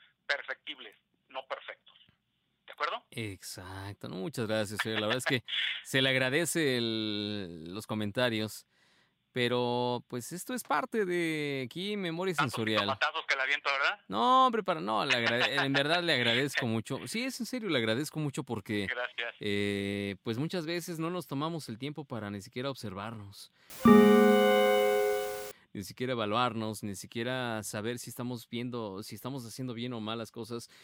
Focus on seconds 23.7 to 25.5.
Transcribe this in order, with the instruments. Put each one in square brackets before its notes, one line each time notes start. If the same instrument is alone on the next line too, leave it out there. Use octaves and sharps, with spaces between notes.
[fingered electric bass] G#3 A#3 [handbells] G#4 D6 [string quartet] C5 F#5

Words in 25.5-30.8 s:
ni siquiera evaluarnos, ni siquiera saber si estamos viendo, si estamos haciendo bien o mal las cosas.